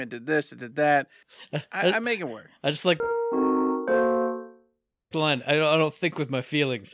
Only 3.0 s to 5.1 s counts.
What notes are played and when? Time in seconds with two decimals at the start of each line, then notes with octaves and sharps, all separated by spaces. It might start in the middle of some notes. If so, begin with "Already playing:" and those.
Already playing: A#4
3.32 C4 D#4 F#4 A4
3.88 A#3 F#4 A4 C5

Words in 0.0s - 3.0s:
It did this, it did that. I, I make it work. I just like